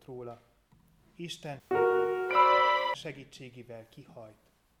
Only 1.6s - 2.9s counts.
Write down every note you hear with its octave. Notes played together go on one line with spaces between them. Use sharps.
F#4 A#4
C5 D5 B5 E6 D7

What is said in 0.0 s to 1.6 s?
róla, Isten